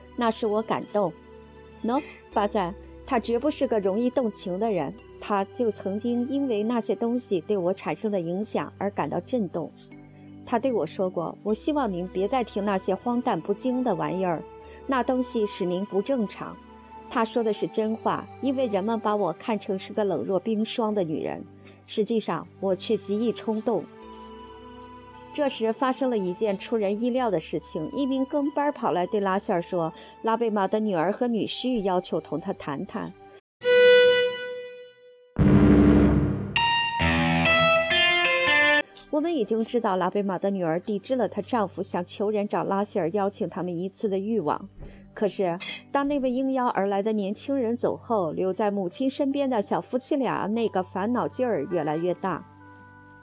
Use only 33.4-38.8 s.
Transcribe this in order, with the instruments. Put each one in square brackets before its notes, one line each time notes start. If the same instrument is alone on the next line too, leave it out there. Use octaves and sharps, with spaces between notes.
[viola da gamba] B4
[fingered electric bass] G#1 C#2 G2
[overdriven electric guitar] A#5
E2
E5
F4
C5
D4